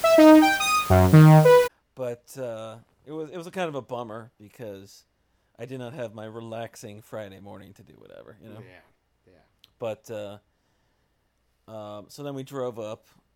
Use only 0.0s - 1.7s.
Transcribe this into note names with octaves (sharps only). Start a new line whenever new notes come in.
E5
D#4
G5
D#6
F#2
D#3
B4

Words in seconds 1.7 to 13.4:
but uh, it was it was a kind of a bummer because I did not have my relaxing Friday morning to do whatever, you know. Yeah, yeah. But uh, um, so then we drove up,